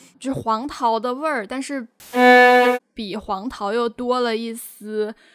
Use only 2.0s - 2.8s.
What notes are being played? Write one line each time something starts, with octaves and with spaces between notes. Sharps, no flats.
B3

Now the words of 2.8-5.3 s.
比黄桃又多了一丝，